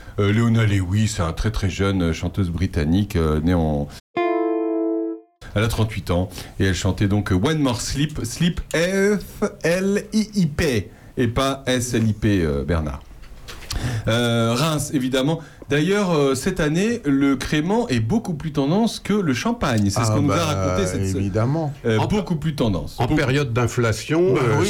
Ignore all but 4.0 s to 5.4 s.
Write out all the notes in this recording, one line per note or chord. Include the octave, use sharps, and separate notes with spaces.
E4 F4 A4